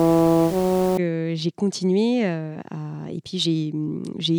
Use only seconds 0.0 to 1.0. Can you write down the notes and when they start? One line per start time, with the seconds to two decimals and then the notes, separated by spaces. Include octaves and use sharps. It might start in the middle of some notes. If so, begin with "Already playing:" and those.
Already playing: E3
0.52 F#3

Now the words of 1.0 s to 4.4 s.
euh, j'ai continué. euh, et puis, j'ai j'ai